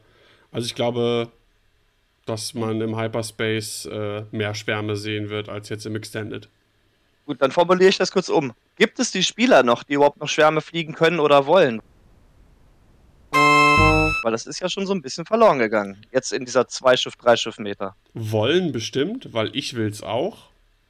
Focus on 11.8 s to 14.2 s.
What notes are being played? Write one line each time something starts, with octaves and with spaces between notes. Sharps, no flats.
D3 C6 E6
G1 D#3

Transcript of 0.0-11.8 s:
Äh, also ich glaube, dass man im Hyperspace äh, mehr Schwärme sehen wird als jetzt im Extended. Gut, dann formuliere ich das kurz um. Gibt es die Spieler noch, die überhaupt noch Schwärme fliegen können oder wollen?